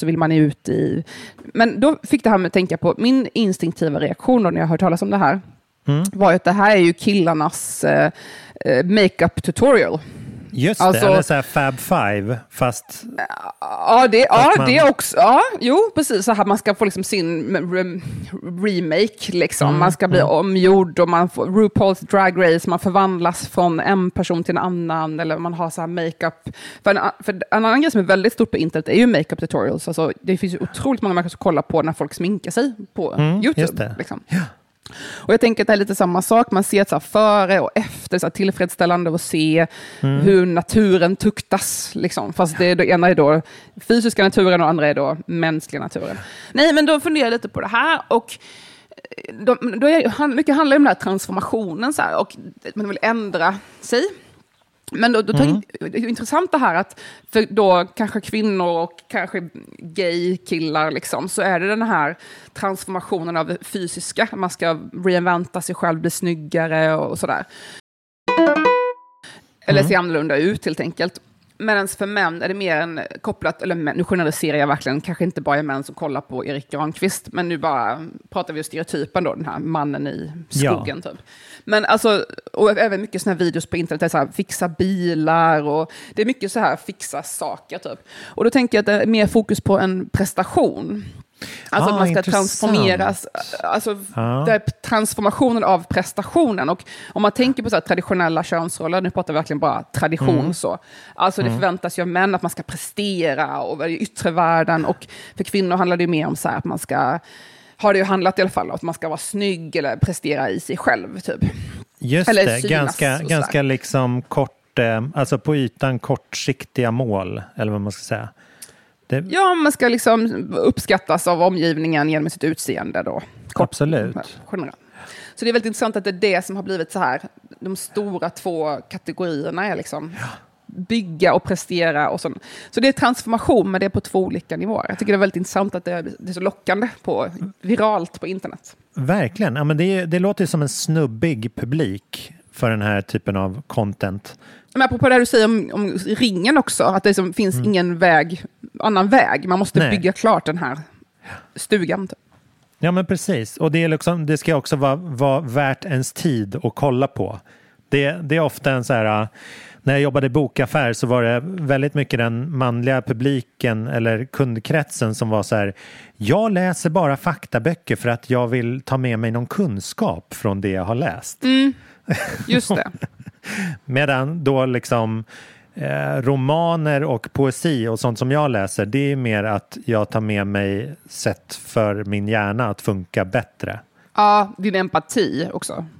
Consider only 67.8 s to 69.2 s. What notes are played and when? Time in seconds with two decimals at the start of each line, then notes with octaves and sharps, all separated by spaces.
68.28 B4
68.37 E4
68.46 D4
68.56 D#4
68.65 B4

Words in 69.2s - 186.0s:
Eller se annorlunda ut helt enkelt. Medan för män är det mer en kopplat, eller män, nu generaliserar jag verkligen, kanske inte bara är män som kollar på Erik Granqvist, men nu bara pratar vi om stereotypen då, den här mannen i Ja. skogen typ. Men alltså, och även mycket sådana här videos på internet, där så här, fixa bilar och det är mycket så här fixa saker typ. Och då tänker jag att det är mer fokus på en prestation. Alltså Ah, att man ska intressant. transformeras, alltså Ja. det är transformationen av prestationen. Och om man tänker på så traditionella könsroller, nu pratar vi verkligen bara tradition Mm. så. Alltså det förväntas ju av män att man ska prestera och i yttre världen. Och för kvinnor handlar det ju mer om så här att man ska, har det ju handlat i alla fall, att man ska vara snygg eller prestera i sig själv typ. just Eller det, ganska, ganska liksom kort, eh, alltså på ytan kortsiktiga mål, eller vad man ska säga. Det, Ja, man ska liksom uppskattas av omgivningen genom sitt utseende då. Absolut. Generellt. Så det är väldigt intressant att det är det som har blivit så här, de stora två kategorierna är liksom bygga och prestera och så. Så det är transformation, men det är på två olika nivåer. Jag tycker det är väldigt intressant att det är, det är så lockande på, viralt på internet. Verkligen. Ja, men det, det låter som en snubbig publik för den här typen av content. Men apropå det du säger om, om ringen också, att det som finns ingen väg, annan väg. Man måste Nej. bygga klart den här stugan. Typ. Ja, men precis. Och det, är liksom, det ska också vara, vara värt ens tid att kolla på. Det, det är ofta en så här... äh, När jag jobbade i bokaffär så var det väldigt mycket den manliga publiken eller kundkretsen som var så här. Jag läser bara faktaböcker för att jag vill ta med mig någon kunskap från det jag har läst. Just det. Medan då liksom eh, romaner och poesi och sånt som jag läser, det är mer att jag tar med mig sätt för min hjärna att funka bättre. Ja, din empati också.